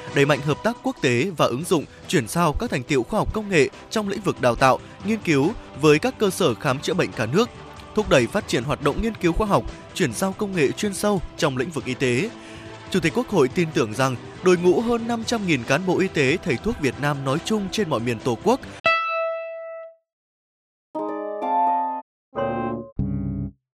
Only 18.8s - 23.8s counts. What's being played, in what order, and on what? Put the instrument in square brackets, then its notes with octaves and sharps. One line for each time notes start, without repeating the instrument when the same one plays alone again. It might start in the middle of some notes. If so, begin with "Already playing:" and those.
[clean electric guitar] E5
[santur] G#3 D#4
D5
C4 F5 A5 D6
D#5
[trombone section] D2 A#2 [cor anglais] C4 [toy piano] A4 C#5 C6
[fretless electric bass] C2 G2 C#3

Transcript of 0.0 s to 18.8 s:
đẩy mạnh hợp tác quốc tế và ứng dụng, chuyển giao các thành tiệu khoa học công nghệ trong lĩnh vực đào tạo, nghiên cứu với các cơ sở khám chữa bệnh cả nước, thúc đẩy phát triển hoạt động nghiên cứu khoa học, chuyển giao công nghệ chuyên sâu trong lĩnh vực y tế. Chủ tịch Quốc hội tin tưởng rằng đội ngũ hơn 500.000 cán bộ y tế thầy thuốc Việt Nam nói chung trên mọi miền Tổ quốc